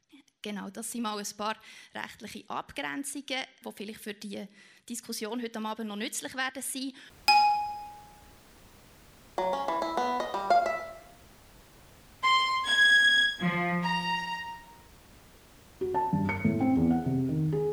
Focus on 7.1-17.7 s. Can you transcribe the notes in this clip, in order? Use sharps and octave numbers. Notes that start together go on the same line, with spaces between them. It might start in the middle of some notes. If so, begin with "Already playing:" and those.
G#5
F#3
C#4
E3
E4
B3
D#5
G3
F5
E5
C6
G#6
F3
A#5
F#4
A5
G2
C#7
A2
C4
E2
F#5
C3
D#3
G#4